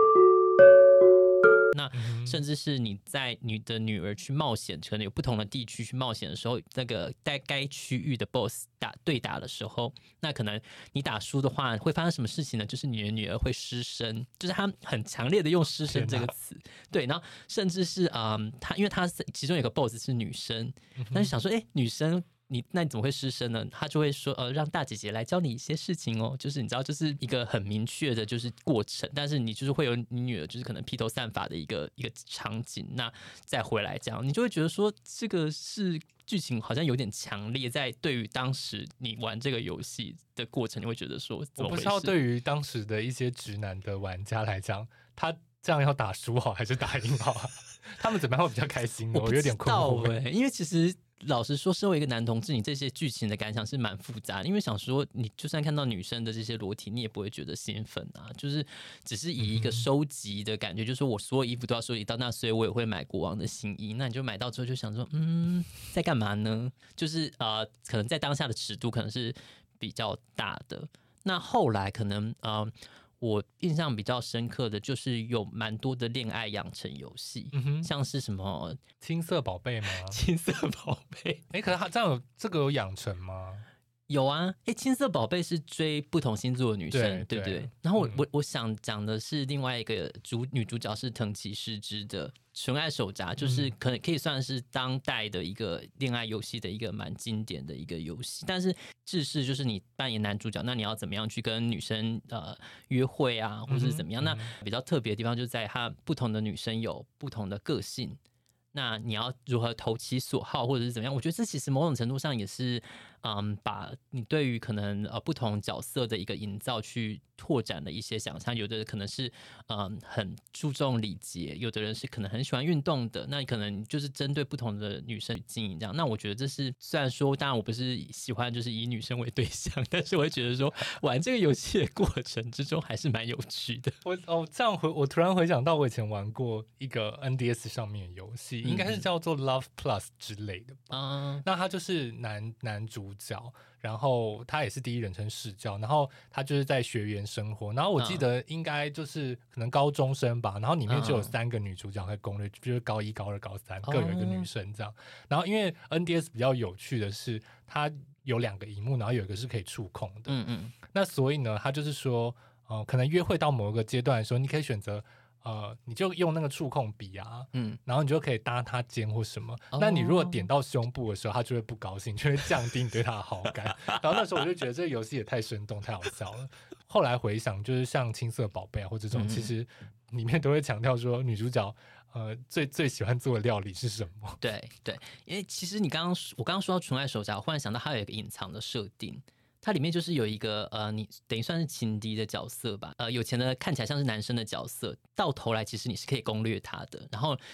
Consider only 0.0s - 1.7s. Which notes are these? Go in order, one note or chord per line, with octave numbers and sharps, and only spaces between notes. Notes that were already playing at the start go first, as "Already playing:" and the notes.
Already playing: A4 D6
F#4
C#5
F#4
A4 F6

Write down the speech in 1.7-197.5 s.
那 甚至是你在你的女儿去冒险，可能有不同的地区去冒险的时候，那个在该区域的 BOSS 打对打的时候，那可能 你打输的话，会发生什么事情呢？就是你的女儿会失身，就是他很强烈的用“失身”这个词。对，然后。甚至是啊，他、嗯、因为他是其中有个 boss 是女生，那就想说，哎、欸，女生你那你怎么会失身呢？他就会说，呃，让大姐姐来教你一些事情哦。就是你知道，就是一个很明确的，就是过程。但是你就是会有你女儿，就是可能披头散发的一个一个场景。那再回来这样，你就会觉得说，这个是剧情好像有点强烈。在对于当时你玩这个游戏的过程，你会觉得说，我不知道对于当时的一些直男的玩家来讲，他。这样要打输好还是打赢好啊？他们怎么样会比较开心？我有点困惑、欸。因为其实老实说，身为一个男同志，你这些剧情的感想是蛮复杂的。因为想说，你就算看到女生的这些裸体，你也不会觉得兴奋啊。就是只是以一个收集的感觉，嗯、就是说我所有衣服都要收集到，那所以我也会买国王的新衣。那你就买到之后就想说，嗯，在干嘛呢？就是呃，可能在当下的尺度可能是比较大的。那后来可能呃。我印象比较深刻的就是有蛮多的恋爱养成游戏，嗯、像是什么青色宝贝吗？青色宝贝，哎、欸，可是它这样有这个有养成吗？有啊，哎、欸，青色宝贝是追不同星座的女生，对，对不对？对，然后我、嗯、我我想讲的是另外一个主女主角是藤崎诗织的《纯爱手札》，就是可能可以算是当代的一个恋爱游戏的一个蛮经典的一个游戏。但是制式就是你扮演男主角，那你要怎么样去跟女生呃约会啊，或者是怎么样？嗯、那比较特别的地方就在它不同的女生有不同的个性。那你要如何投其所好，或者是怎么样？我觉得这其实某种程度上也是，嗯，把你对于可能呃不同角色的一个营造去拓展的一些想象。有的人可能是嗯很注重礼节，有的人是可能很喜欢运动的。那你可能就是针对不同的女生经营这样。那我觉得这是虽然说，当然我不是喜欢就是以女生为对象， 但是我会觉得说玩这个游戏的过程之中还是蛮有趣的。我哦这样回我突然回想到我以前玩过一个 NDS 上面游戏。应该是叫做 Love Plus 之类的吧。嗯，那他就是男男主角，然后他也是第一人称视角，然后他就是在学员生活。然后我记得应该就是可能高中生吧。然后里面就有三个女主角在攻略，就是高一、高二、高三各有一个女生这样。然后因为 NDS 比较有趣的是，它 有两个荧幕，然后有一个是可以触控的。嗯嗯。那所以呢，他就是说，呃，可能约会到某一个阶段的时候，你可以选择。呃，你就用那个触控笔啊，嗯，然后你就可以搭他肩或什么。哦、那你如果点到胸部的时候，他就会不高兴，就会降低你对他的好感。然后那时候我就觉得这个游戏也太生动、太好笑了。后来回想，就是像青色宝贝啊，或者这种，嗯、其实里面都会强调说女主角呃最最喜欢做的料理是什么。对对，因为其实你刚刚我刚刚说到纯爱手札，我忽然想到它有一个隐藏的设定。它里面就是有一个呃，你等于算是情敌的角色吧，呃，有钱的看起来像是男生的角色，到头来其实你是可以攻略他的，然后